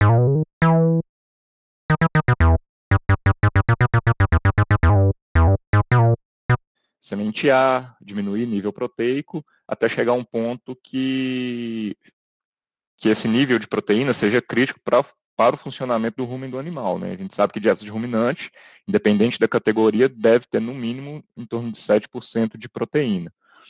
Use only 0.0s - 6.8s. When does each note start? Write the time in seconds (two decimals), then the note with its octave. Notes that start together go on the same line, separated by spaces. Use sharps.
0.01 G#2
0.09 A#2
0.18 B2
0.27 C#3
0.35 D#3
0.62 E3
1.90 D#3
2.01 E3
2.15 D#3
2.28 B2
2.40 E2
2.91 G2
3.09 G2
3.26 G2
3.43 G#2
3.56 G2
3.69 A#2
3.81 B2
3.94 A#2
4.07 A#2
4.20 G2
4.32 E2
4.45 G2
4.58 G#2
4.71 G#2
4.83 E2
4.90 G#2
4.96 G2
5.35 E2
5.47 G2
5.73 G#2
5.92 B2
5.99 A#2
6.50 B2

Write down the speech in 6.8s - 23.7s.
sementear, diminuir nível proteico, até chegar a um ponto que, que esse nível de proteína seja crítico pra, para o funcionamento do rumen do animal. Né? A gente sabe que dieta de ruminante, independente da categoria, deve ter no mínimo em torno de 7% de proteína.